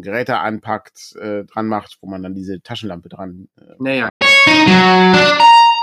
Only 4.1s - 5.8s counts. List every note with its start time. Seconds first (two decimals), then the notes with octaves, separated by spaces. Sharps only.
4.22 C#5
4.47 D#4
4.67 F#3
5.14 D4
5.40 A#5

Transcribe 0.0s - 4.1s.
Gerät da anpackt, äh, dran macht, wo man dann diese Taschenlampe dran. Äh, naja,